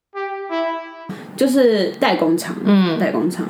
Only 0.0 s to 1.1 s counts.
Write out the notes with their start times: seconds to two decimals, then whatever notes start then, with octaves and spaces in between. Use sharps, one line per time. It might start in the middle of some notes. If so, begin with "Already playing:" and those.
0.15 G4
0.50 E4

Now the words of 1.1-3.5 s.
就是代工厂。嗯，代工厂。